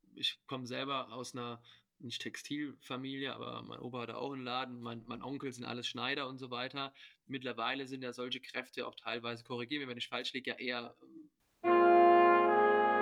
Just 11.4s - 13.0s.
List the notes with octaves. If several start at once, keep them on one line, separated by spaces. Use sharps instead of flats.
A#2 G#3 C4 F4
G#4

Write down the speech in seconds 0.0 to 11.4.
ich komme selber aus einer nicht Textilfamilie, aber mein Opa hatte auch einen Laden, mein, mein Onkel sind alles Schneider und so weiter. Mittlerweile sind ja solche Kräfte auch teilweise, korrigieren wenn ich falsch liege, ja eher ähm,